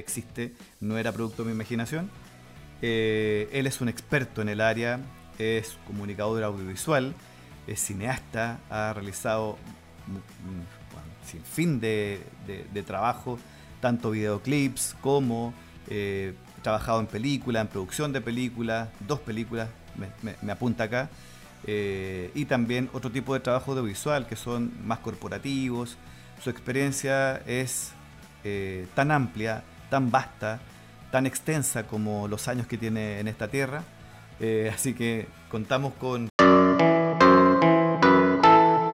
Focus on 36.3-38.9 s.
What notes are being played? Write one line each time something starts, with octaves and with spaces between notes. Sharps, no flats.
F#2 D5
E3
F#2 C5
E3
F#2 B4
E3 A4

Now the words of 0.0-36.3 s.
existe, no era producto de mi imaginación. Eh, él es un experto en el área, es comunicador audiovisual, es cineasta, ha realizado sin fin de, trabajo, tanto videoclips como eh, trabajado en películas, en producción de películas, dos películas, me apunta acá. Eh, y también otro tipo de trabajo audiovisual que son más corporativos. Su experiencia es eh, tan amplia, tan vasta, tan extensa como los años que tiene en esta tierra. Eh, así que contamos con